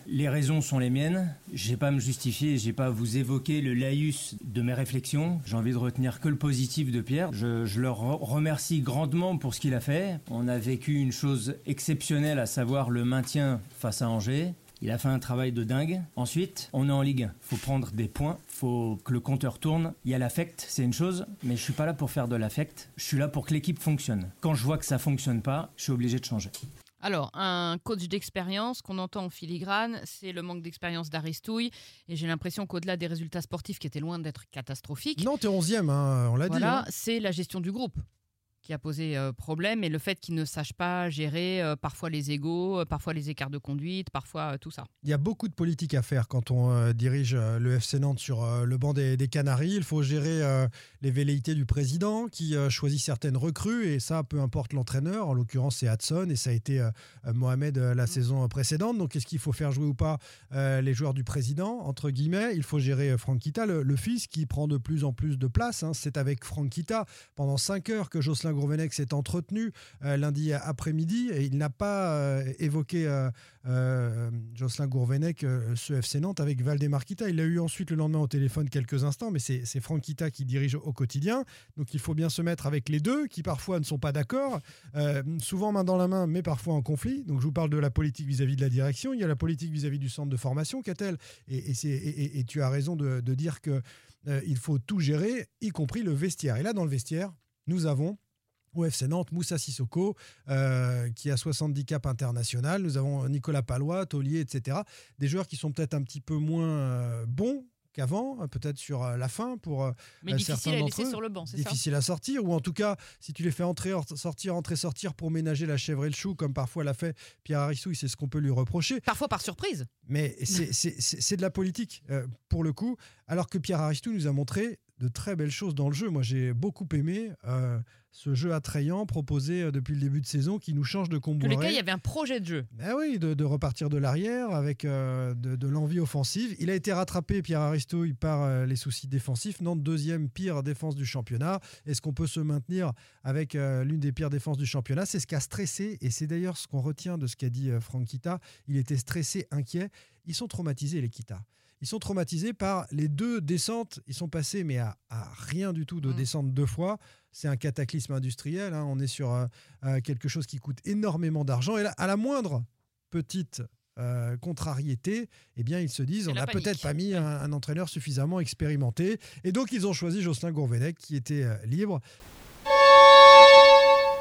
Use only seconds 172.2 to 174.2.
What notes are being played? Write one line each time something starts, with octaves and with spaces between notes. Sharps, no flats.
C#5 A5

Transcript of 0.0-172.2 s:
Les raisons sont les miennes. J'ai pas à me justifier, j'ai pas à vous évoquer le laïus de mes réflexions. J'ai envie de retenir que le positif de Pierre. Je, je leur remercie grandement pour ce qu'il a fait. On a vécu une chose exceptionnelle, à savoir le maintien face à Angers. Il a fait un travail de dingue. Ensuite, on est en Ligue 1. Faut prendre des points. Faut que le compteur tourne. Il y a l'affect, c'est une chose, mais je suis pas là pour faire de l'affect. Je suis là pour que l'équipe fonctionne. Quand je vois que ça fonctionne pas, je suis obligé de changer. Alors, un coach d'expérience qu'on entend en filigrane, c'est le manque d'expérience d'Aristouille. Et j'ai l'impression qu'au-delà des résultats sportifs qui étaient loin d'être catastrophiques, Non, t'es 11e, hein, on l'a dit. voilà, hein. c'est la gestion du groupe qui a posé euh, problème et le fait qu'il ne sache pas gérer euh, parfois les égaux, euh, parfois les écarts de conduite, parfois euh, tout ça. Il y a beaucoup de politique à faire quand on euh, dirige le FC Nantes sur le banc des, des Canaries. Il faut gérer les velléités du président qui choisit certaines recrues et ça, peu importe l'entraîneur. En l'occurrence, c'est Hudson et ça a été Mohamed la saison précédente. Donc, est-ce qu'il faut faire jouer ou pas les joueurs du président Entre guillemets, il faut gérer euh, Franck Kita, le, le fils qui prend de plus en plus de place. hein. C'est avec Franck Kita pendant 5 heures que Jocelyn Gourvenec s'est entretenu euh, lundi après-midi et il n'a pas euh, évoqué euh, Jocelyn Gourvenec, ce FC Nantes, avec Valdemar Kita. Il l'a eu ensuite le lendemain au téléphone quelques instants, mais c'est Franck Kita qui dirige au quotidien. Donc il faut bien se mettre avec les deux, qui parfois ne sont pas d'accord, souvent main dans la main, mais parfois en conflit. Donc je vous parle de la politique vis-à-vis de la direction. Il y a la politique vis-à-vis du centre de formation, Catel. Et, et, tu as raison de, de dire que il faut tout gérer, y compris le vestiaire. Et là, dans le vestiaire, nous avons au FC Nantes, Moussa Sissoko, euh, qui a 70 caps international. Nous avons Nicolas Palois, Taulier, etc. Des joueurs qui sont peut-être un petit peu moins euh, bons qu'avant, euh, peut-être sur la fin pour Mais difficile certains à d'entre laisser eux, sur le banc, c'est ça difficile à sortir, ou en tout cas, si tu les fais entrer, sortir, entrer, sortir pour ménager la chèvre et le chou, comme parfois l'a fait Pierre Arissouille, c'est ce qu'on peut lui reprocher. Parfois par surprise. Mais c'est- de la politique, euh, pour le coup, alors que Pierre Aristou nous a montré de très belles choses dans le jeu. Moi, j'ai beaucoup aimé euh, ce jeu attrayant proposé euh, depuis le début de saison qui nous change de En tous les cas, il y avait un projet de jeu. Ben oui, de, de repartir de l'arrière avec euh, de, de l'envie offensive. Il a été rattrapé, Pierre Aristouille, par euh, les soucis défensifs. Nantes, deuxième pire défense du championnat. Est-ce qu'on peut se maintenir avec l'une des pires défenses du championnat? C'est ce qui a stressé, et c'est d'ailleurs ce qu'on retient de ce qu'a dit Franck Kita. Il était stressé, inquiet. Ils sont traumatisés, les Kita. Ils sont traumatisés par les deux descentes. Ils sont passés, mais à, à rien du tout de Mm. descendre deux fois. C'est un cataclysme industriel. hein. On est sur euh, euh, quelque chose qui coûte énormément d'argent. Et là, à la moindre petite euh, contrariété, eh bien, ils se disent on n'a peut-être pas mis un, un entraîneur suffisamment expérimenté. Et donc, ils ont choisi Jocelyn Gourvenec, qui était euh, libre,